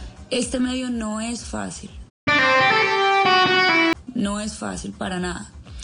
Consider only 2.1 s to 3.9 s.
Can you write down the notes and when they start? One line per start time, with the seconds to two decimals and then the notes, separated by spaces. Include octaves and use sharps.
2.28 D4
2.38 C4
2.60 G4
2.71 A4
2.82 G4
3.26 F#4
3.47 F#4
3.69 E4